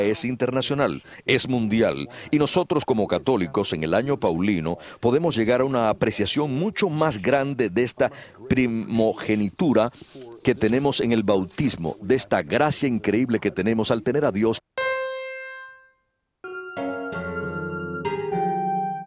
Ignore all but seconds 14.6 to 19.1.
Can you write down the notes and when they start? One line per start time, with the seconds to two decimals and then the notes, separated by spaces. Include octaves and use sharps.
14.78 C5
16.44 F#4 F6
16.77 C#4 A#4 C#5 E5 F5
17.12 F2 F#3 G#4 A4 C#5
17.43 D#3
18.05 G4 G#4 A#5
18.32 F3 F#3 F4 G5